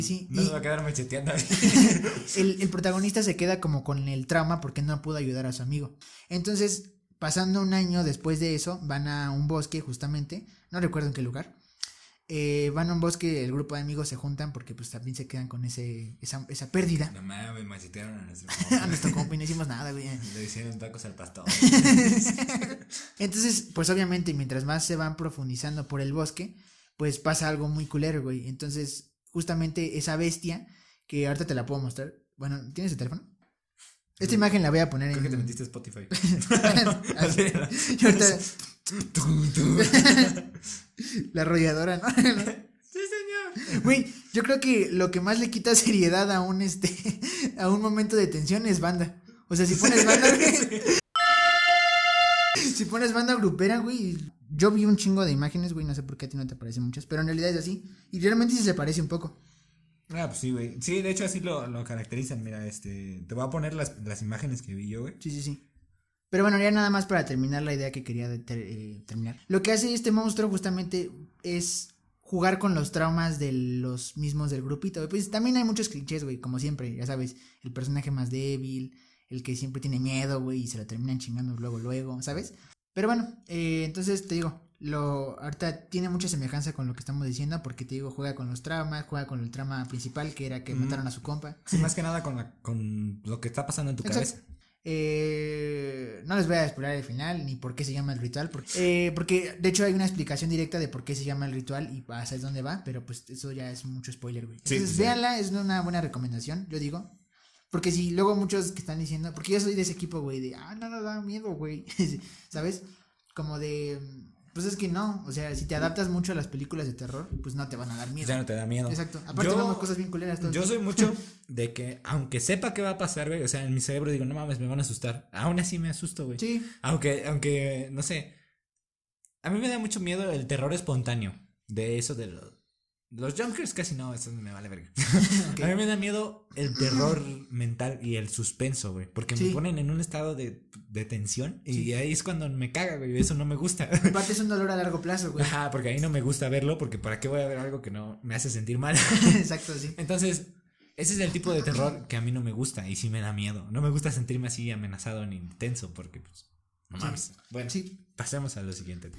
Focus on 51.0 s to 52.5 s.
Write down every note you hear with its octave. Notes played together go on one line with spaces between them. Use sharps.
F5 E6 A6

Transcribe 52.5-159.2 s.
si pones banda grupera, güey, yo vi un chingo de imágenes, güey, no sé por qué a ti no te parecen muchas, pero en realidad es así y realmente sí se parece un poco. Ah, pues sí, güey. Sí, de hecho así lo, lo caracterizan. Mira, este. Te voy a poner las, las imágenes que vi yo, güey. Sí, sí, sí. Pero bueno, ya nada más para terminar la idea que quería eh, terminar. Lo que hace este monstruo justamente es jugar con los traumas de los mismos del grupito. Pues también hay muchos clichés, güey, como siempre, ya sabes, el personaje más débil, el que siempre tiene miedo, güey, y se lo terminan chingando luego, luego, ¿sabes? Pero bueno, eh, entonces te digo, lo ahorita tiene mucha semejanza con lo que estamos diciendo, porque te digo, juega con los traumas, juega con el trama principal, que era que mataron a su compa. Sí, más que nada con, la, con lo que está pasando en tu Exacto. cabeza. Eh, no les voy a explorar el final ni por qué se llama el ritual. Porque, eh, porque de hecho hay una explicación directa de por qué se llama el ritual y a saber dónde va, pero pues eso ya es mucho spoiler, güey. Entonces sí, sí. véanla, es una buena recomendación, yo digo. Porque si luego muchos que están diciendo, porque yo soy de ese equipo, güey, de, ah, no, no da miedo, güey. ¿Sabes? Como de, pues es que no, o sea, si te adaptas mucho a las películas de terror, pues no te van a dar miedo. Ya no te da miedo. Exacto. Aparte Yo- vemos cosas bien culeras todo Yo soy mucho de que, aunque sepa qué va a pasar, güey, o sea, en mi cerebro digo, no mames, me van a asustar. Aún así me asusto, güey. Sí, Aunque, aunque, no sé. A mí me da mucho miedo el terror espontáneo. De eso de los. Los jumpscares casi no, eso me vale verga. A mí me da miedo el terror mental y el suspenso, güey. Porque Sí. me ponen en un estado de, de tensión. Y Sí. ahí es cuando me caga, güey. Eso no me gusta. aparte es un dolor a largo plazo, güey. Ajá, porque ahí no me gusta verlo. Porque ¿para qué voy a ver algo que no me hace sentir mal? Exacto, sí. Entonces, ese es el tipo de terror que a mí no me gusta y sí me da miedo. No me gusta sentirme así amenazado ni tenso porque, pues, no Sí. mames. Bueno, Sí. pasemos a lo siguiente.